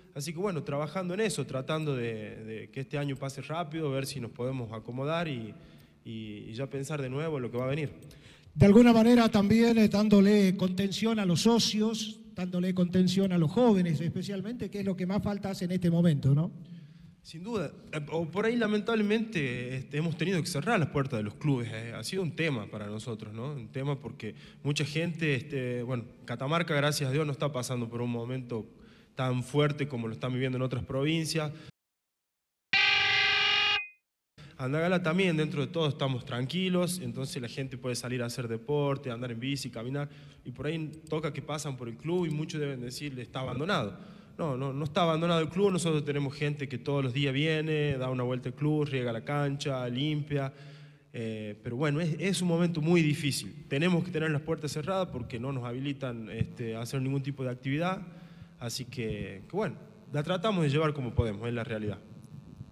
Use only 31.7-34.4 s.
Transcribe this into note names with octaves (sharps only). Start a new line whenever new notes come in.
G4 G#4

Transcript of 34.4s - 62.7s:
Andagala también, dentro de todo, estamos tranquilos, entonces la gente puede salir a hacer deporte, andar en bici, caminar, y por ahí toca que pasan por el club y muchos deben decirle está abandonado. No, no, no está abandonado el club, nosotros tenemos gente que todos los días viene, da una vuelta al club, riega la cancha, limpia. Eh, pero bueno, es, un momento muy difícil. Tenemos que tener las puertas cerradas porque no nos habilitan este, a hacer ningún tipo de actividad. Así que, que, bueno, la tratamos de llevar como podemos, es la realidad.